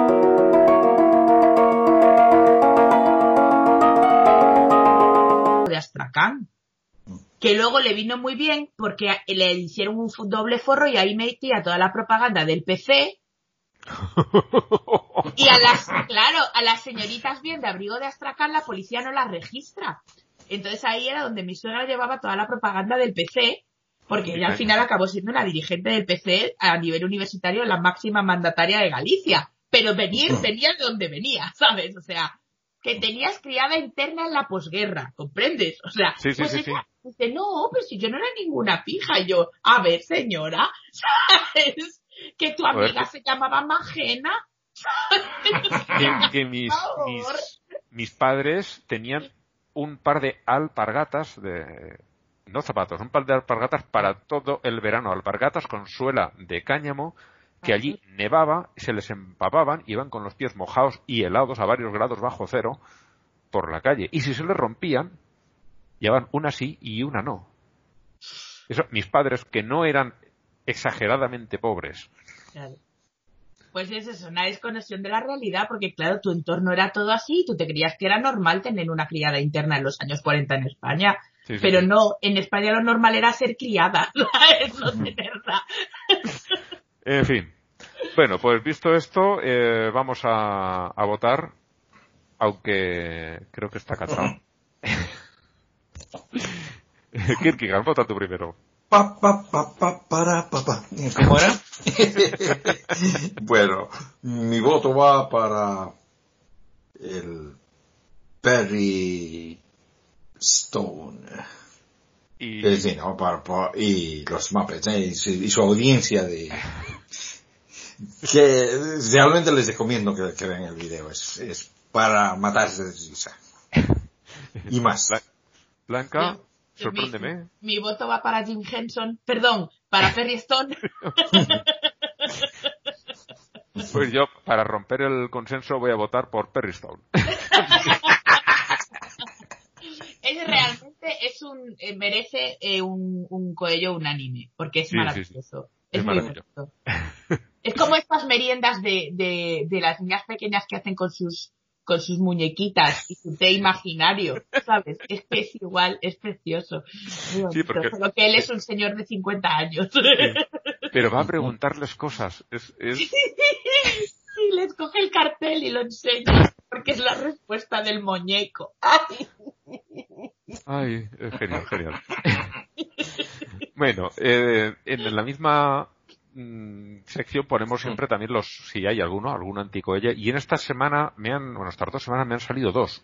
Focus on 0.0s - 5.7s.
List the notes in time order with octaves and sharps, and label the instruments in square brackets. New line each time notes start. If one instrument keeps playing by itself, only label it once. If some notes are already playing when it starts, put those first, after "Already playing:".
Already playing: [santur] B3 E4 A#4
F#3
F#3
F#3
E4
E4 C#5
A#3
E4
A#3
A#3
E4
A#3 C#5
A#3
E4
A#3 C#5
A#3
E4
A#3
C#4
A#3
A#3 B4
E4
A#3
C#4
C#4
A#3
A#3 D#5
A#3
F#5
A#3
G#3 E5
C#4
C#4
G#3 D#5
G#3
G#3
G#3
G#3
G#3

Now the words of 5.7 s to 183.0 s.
de astracán. Que luego le vino muy bien porque le hicieron un doble forro y ahí metía toda la propaganda del PC. Y a las, claro, a las señoritas bien de abrigo de astracán la policía no las registra. Entonces ahí era donde mi suegra llevaba toda la propaganda del PC, porque ella al final acabó siendo la dirigente del PC a nivel universitario, la máxima mandataria de Galicia. Pero venir, venía de donde venía, ¿sabes? O sea, que tenías criada interna en la posguerra, ¿comprendes? O sea, Sí, sí, pues sí, ella dice, no, pero si yo no era ninguna pija, y yo, a ver, señora, ¿sabes? Que tu amiga se llamaba Magena, que, que mis, mis, mis padres tenían un par de alpargatas de no zapatos, un par de alpargatas para todo el verano, alpargatas con suela de cáñamo que allí nevaba, se les empapaban, iban con los pies mojados y helados a varios grados bajo cero por la calle. Y si se les rompían, llevaban una sí y una no. Eso, mis padres, que no eran exageradamente pobres, Claro. Pues es eso, una desconexión de la realidad, porque claro, tu entorno era todo así, y tú te creías que era normal tener una criada interna en los años 40 en España, Sí, sí, pero sí. no, en España lo normal era ser criada, ¿sabes? No tenerla. En fin. Bueno, pues visto esto, eh, vamos a, a votar, aunque creo que está cantado. Kierkegaard, vota tú primero. Pa, pa, pa, pa, para, pa, pa. ¿Cómo era? bueno, mi voto va para el Perry Stone. Y, Sí, sí, ¿no? Por- por- y los Muppets, ¿eh? y, su, y su audiencia de... Que realmente les recomiendo que, que vean el video, es, es para matarse de risa. Y más. Bla- Blanca, sorpréndeme. Mi, mi voto va para Jim Henson, perdón, para Ferry Stone. Pues yo, para romper el consenso, voy a votar por Perry Stone. Ese realmente es un, eh, merece eh, un, un coello unánime, porque es Sí, sí, maravilloso. Es Es, muy maravilloso. bonito. Es como estas meriendas de, de, de las niñas pequeñas que hacen con sus, con sus muñequitas y su té imaginario, ¿sabes? Es que es igual, es precioso. Bonito, porque- Solo que él es un señor de 50 años. Pero va a preguntarles cosas. Es, es, y les coge el cartel y lo enseña, porque es la respuesta del muñeco. ¡Ay! ay, es genial, genial. bueno, eh, en la misma mm, sección ponemos siempre también los, si hay alguno, algún anticoelle. Y en esta semana me han, bueno, estas dos semanas me han salido dos.